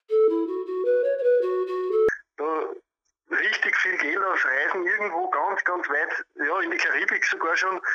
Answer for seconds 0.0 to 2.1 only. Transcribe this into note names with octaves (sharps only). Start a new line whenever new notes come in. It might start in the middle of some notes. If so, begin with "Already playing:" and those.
A4
E4
F#4
F#4
B4
C#5
C#5
B4
F#4
F#4
A4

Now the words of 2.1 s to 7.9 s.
da richtig viel Geld aus, reisen irgendwo ganz, ganz weit, ja, in die Karibik sogar schon